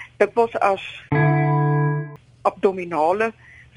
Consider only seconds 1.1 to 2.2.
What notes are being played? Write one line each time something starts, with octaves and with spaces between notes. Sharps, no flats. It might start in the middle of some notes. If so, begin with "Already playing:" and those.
D3 E4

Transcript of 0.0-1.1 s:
dikwels as